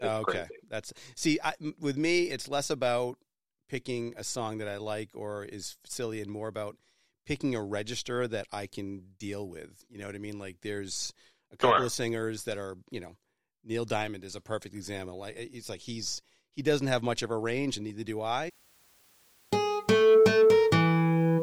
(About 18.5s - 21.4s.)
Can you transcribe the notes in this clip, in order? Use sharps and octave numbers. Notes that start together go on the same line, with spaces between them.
G#4
A3
A3
A#4
E3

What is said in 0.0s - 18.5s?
It's Oh, okay, crazy. that's see. I, with me, it's less about picking a song that I like or is silly, and more about picking a register that I can deal with. You know what I mean? Like, there's a couple Sure. of singers that are, you know, Neil Diamond is a perfect example. Like, it's like he's he doesn't have much of a range, and neither do I.